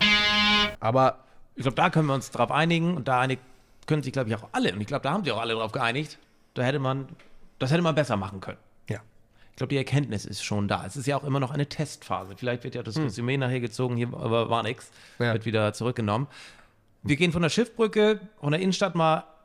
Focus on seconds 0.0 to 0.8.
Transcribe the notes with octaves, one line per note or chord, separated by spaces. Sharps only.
G#3